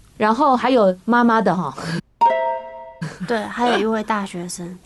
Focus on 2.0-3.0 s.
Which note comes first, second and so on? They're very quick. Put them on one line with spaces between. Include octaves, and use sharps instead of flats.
A#5 C5 E5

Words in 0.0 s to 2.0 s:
然后还有妈妈的哈，